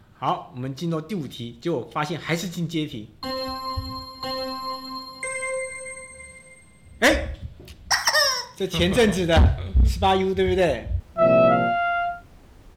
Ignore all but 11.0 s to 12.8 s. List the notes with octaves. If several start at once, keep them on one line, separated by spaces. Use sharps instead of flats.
C2 A#2 F3 E5
F5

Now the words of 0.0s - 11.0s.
好，我们进到第五题，结果发现还是进阶题。这前阵子的 十八 U 对不对？